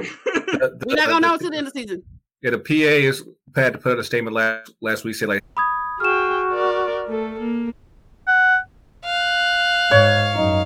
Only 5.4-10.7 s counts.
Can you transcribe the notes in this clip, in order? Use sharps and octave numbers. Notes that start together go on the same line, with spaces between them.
B5 D#6 G#6
F#4 G#4 G5 F6 E7
A#4 D5
A3 A4
A#3
F#5
F5 F#6
G#2 C#5
F#2 D#4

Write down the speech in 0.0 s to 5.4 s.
the- we're not gonna know until the end of the season Yeah, the PA is had to put out a statement last last week, say like,